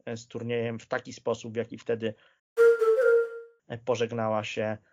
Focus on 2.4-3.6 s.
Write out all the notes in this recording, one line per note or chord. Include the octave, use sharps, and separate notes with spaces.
A#4
A4
C5
A#4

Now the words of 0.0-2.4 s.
z turniejem w taki sposób, w jaki wtedy